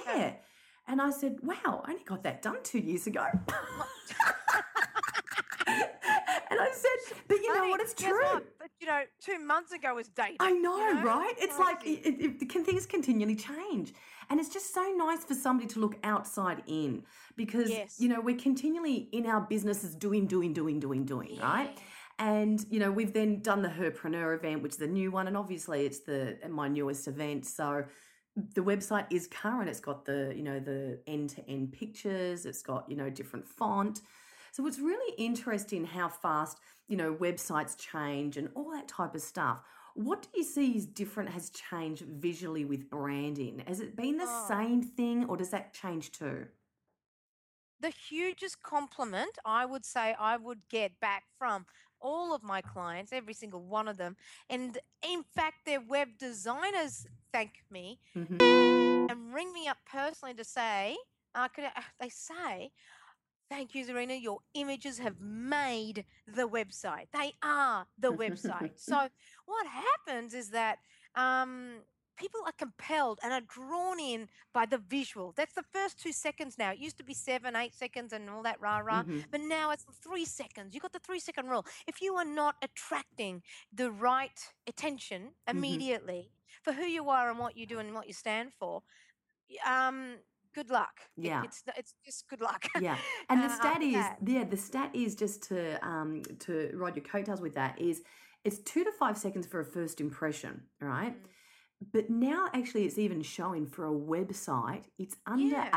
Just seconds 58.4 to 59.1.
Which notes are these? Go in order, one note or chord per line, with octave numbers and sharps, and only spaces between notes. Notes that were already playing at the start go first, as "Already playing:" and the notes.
Already playing: F3 B3 F4 B4